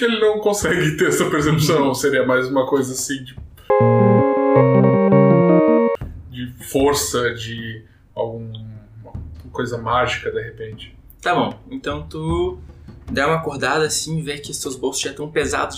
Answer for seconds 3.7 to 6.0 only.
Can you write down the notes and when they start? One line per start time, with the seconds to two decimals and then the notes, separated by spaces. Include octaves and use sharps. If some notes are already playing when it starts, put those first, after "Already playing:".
Already playing: G#4 C5
3.80 A#2
3.99 G3
4.18 C#4
4.37 C#4
4.55 C3 A#4 C#5
4.75 G3
4.84 A#4 C#5
4.93 G3
5.12 C#3 A#4 C#5
5.30 F3
5.49 D#4
5.68 A#3